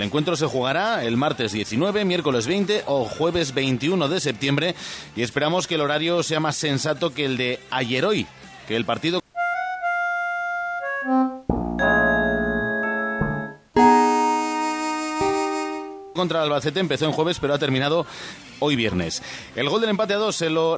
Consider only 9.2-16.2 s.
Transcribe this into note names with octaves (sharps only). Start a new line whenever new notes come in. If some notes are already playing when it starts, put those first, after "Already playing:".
F5
F#5
F5
C#5
C4
A#1
A2 C#3 G#3 G#6
A4
D3 G#3
B3 D#4 G#4 F#5 A#5
G4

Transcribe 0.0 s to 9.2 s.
encuentro se jugará el martes 19, miércoles 20 o jueves 21 de septiembre y esperamos que el horario sea más sensato que el de ayer hoy, que el partido